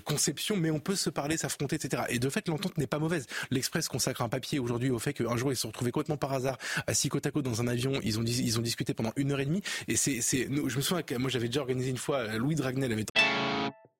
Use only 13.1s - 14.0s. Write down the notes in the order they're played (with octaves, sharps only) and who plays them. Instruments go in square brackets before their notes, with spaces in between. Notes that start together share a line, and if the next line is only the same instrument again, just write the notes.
[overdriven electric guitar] A2 C#3 [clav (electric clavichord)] E5 A5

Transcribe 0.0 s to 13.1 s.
conception, mais on peut se parler, s'affronter, etc. Et de fait, l'entente n'est pas mauvaise. L'Express consacre un papier aujourd'hui au fait qu'un jour ils se sont retrouvés complètement par hasard assis côte à côte dans un avion. Ils ont, ils ont discuté pendant une heure et demie. Et c'est, je me souviens que moi j'avais déjà organisé une fois, Louis Dragnel avait